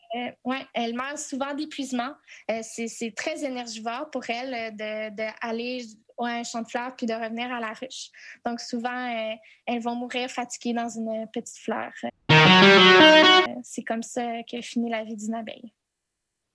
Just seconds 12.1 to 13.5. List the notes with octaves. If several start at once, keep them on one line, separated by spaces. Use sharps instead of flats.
D#3
F#3
G3
F#3
D#4
F#4